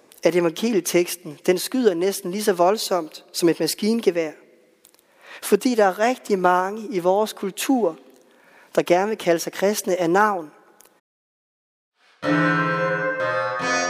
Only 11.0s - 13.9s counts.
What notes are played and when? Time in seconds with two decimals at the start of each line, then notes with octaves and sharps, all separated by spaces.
12.23 G#2 D3 E3 C5
13.20 B2
13.59 F2 B3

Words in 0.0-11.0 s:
at evangelieteksten, den skyder næsten lige så voldsomt som et maskingevær. Fordi der er rigtig mange i vores kultur, der gerne vil kalde sig kristne af navn,